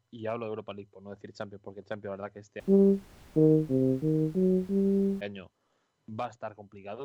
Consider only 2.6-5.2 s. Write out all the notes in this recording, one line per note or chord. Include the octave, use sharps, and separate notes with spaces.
G3
D#3
C3
D#3
F#3
G3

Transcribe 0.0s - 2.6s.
Y hablo de Europa League por no decir Champions, porque Champions, la verdad que este